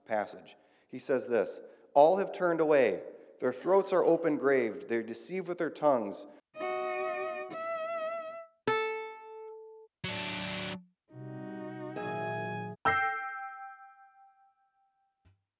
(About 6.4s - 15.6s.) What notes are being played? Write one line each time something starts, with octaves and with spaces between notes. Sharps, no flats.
F#4 D#5
E5
A4
F#3 D4
C3 G3 D#4 F#4
A#2 D#3 F#3 G#4 E5 G#5
G5 E6 G6 A#6 C7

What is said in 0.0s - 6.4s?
passage. He says this All have turned away, their throats are open graved, they deceive with their tongues.